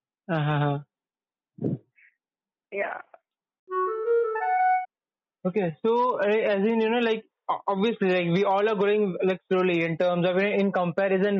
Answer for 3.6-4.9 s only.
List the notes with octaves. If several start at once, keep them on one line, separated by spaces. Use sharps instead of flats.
F#4
A4
A#4
A4
A5
F#5
F#5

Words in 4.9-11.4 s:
Okay, so uh, as in you know, like o- obviously, like we all are growing like slowly in terms of in comparison